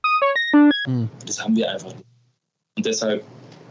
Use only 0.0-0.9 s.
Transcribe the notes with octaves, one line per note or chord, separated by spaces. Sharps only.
D#6
C#5
A#6
D4
G#6